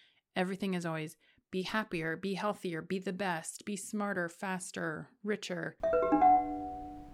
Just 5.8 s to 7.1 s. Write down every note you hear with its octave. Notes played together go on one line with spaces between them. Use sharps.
E5
B4
G4
D4
F#5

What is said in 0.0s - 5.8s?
Everything is always be happier, be healthier, be the best, be smarter, faster, richer.